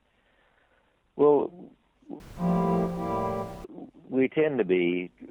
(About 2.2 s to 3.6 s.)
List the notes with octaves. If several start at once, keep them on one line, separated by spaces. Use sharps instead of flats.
A2 F3 G3 A#3 E4 G4
A2 G3 A#3 E4 G4